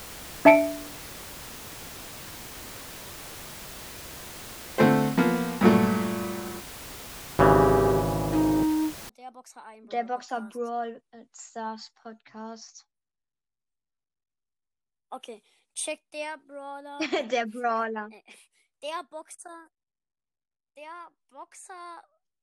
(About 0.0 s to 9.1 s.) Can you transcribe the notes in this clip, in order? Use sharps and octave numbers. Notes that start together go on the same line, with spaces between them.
D4 E5 A5 C#7 D7
D3 A3 C4 C5
F3 A#3 B3
G2 A#2 F#3 A3
G#1 C#3 E3 G4
D#4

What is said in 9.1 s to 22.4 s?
der Boxer ein Der Brawl Boxer. Brawl Stars Podcast. Okay, checkt der Brawler, Der Brawler. der Boxer, der Boxer